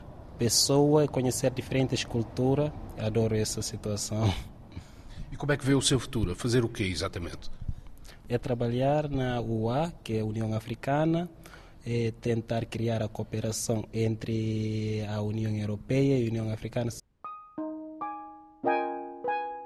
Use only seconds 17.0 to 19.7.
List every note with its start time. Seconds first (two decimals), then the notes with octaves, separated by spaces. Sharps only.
17.24 D#6
17.58 D#4
18.01 G#5 D6
18.64 C#4 F4 A#4 D#5 G5 G#5
19.24 B4 G#5